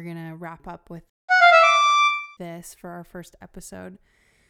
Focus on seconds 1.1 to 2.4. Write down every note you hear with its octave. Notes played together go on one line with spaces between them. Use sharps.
F#5
F5
E5
D6